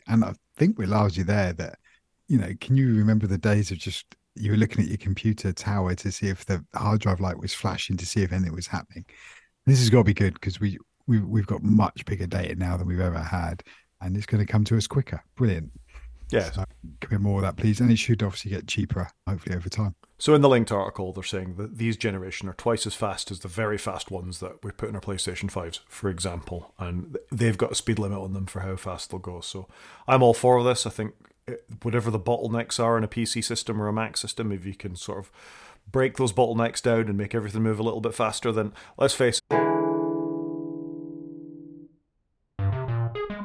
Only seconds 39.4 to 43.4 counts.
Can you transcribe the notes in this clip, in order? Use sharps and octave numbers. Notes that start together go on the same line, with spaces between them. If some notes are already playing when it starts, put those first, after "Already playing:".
D3 E3 G#3
G2
C3
A#2
G#4
G#3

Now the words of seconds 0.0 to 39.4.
And I think we're largely there that, you know, can you remember the days of just you were looking at your computer tower to see if the hard drive light was flashing to see if anything was happening? This has got to be good because we, we we've got much bigger data now than we've ever had, and it's going to come to us quicker. Brilliant. Yeah. So, can we have more of that, please? And it should obviously get cheaper, hopefully, over time. So in the linked article, they're saying that these generation are twice as fast as the very fast ones that we put in our PlayStation 5s, for example, and they've got a speed limit on them for how fast they'll go. So I'm all for this. I think whatever the bottlenecks are in a PC system or a Mac system, if you can sort of break those bottlenecks down and make everything move a little bit faster, then let's face